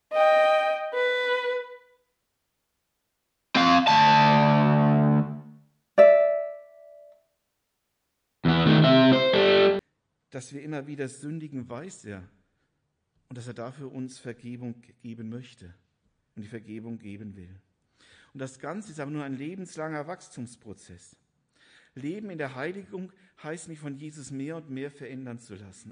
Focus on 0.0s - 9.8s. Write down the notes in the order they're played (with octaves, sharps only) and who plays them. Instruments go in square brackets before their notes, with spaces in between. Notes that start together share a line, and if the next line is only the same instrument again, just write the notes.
[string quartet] D#5 G5
B4
[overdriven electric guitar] C4 F5
D2 A5
[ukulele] D5 E5
[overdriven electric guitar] E2 B3
D#3 A3
C3 E5
C5
G3 A4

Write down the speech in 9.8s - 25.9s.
dass wir immer wieder sündigen, weiß er. Und dass er dafür uns Vergebung geben möchte und die Vergebung geben will. Und das Ganze ist aber nur ein lebenslanger Wachstumsprozess. Leben in der Heiligung heißt mich von Jesus mehr und mehr verändern zu lassen.